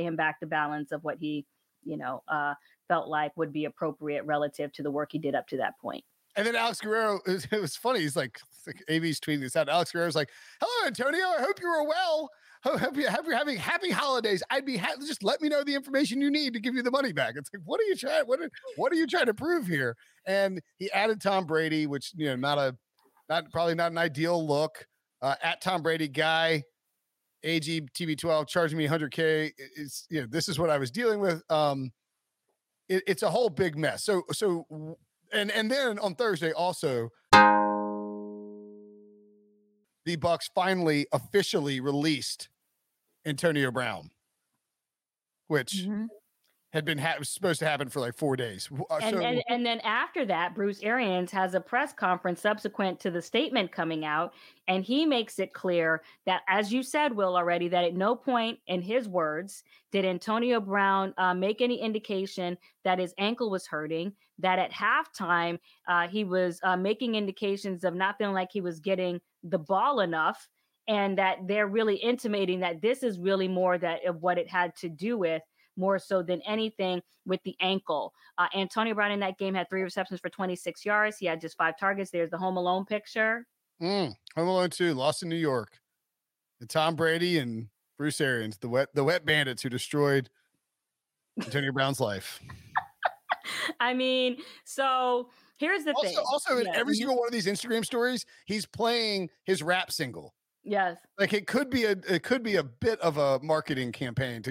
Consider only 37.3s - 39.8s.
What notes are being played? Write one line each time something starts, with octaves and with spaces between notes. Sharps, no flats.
G#3 D#4 C5